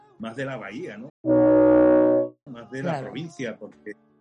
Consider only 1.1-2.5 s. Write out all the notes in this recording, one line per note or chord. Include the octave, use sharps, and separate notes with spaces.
B2 D#4 C#5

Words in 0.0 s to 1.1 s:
más de la bahía, ¿no?